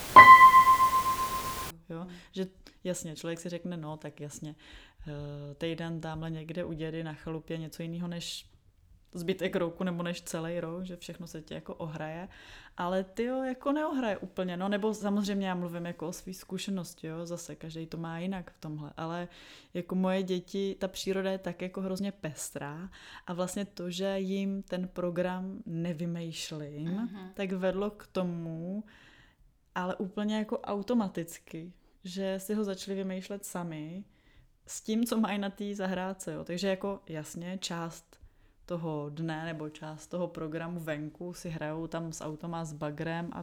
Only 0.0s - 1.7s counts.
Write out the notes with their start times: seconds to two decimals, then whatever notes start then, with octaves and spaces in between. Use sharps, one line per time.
0.16 C6 B6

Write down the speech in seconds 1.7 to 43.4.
Jo? Že jasně, člověk si řekne, no tak jasně, eh, týden tamhle někde u dědy na chalupě něco jiného než zbytek roku nebo než celý rok, že všechno se tě jako ohraje, ale ty jo, jako neohraje úplně, no nebo samozřejmě já mluvím jako o své zkušenosti, jo, zase každý to má jinak v tomhle, ale jako moje děti, ta příroda je tak jako hrozně pestrá a vlastně to, že jim ten program nevymýšlím, uh-huh. tak vedlo k tomu, ale úplně jako automaticky, že si ho začali vymýšlet sami s tím, co mají na té zahrádce, jo. Takže jako jasně, část toho dne nebo část toho programu venku si hrajou tam s automa, s bagrem a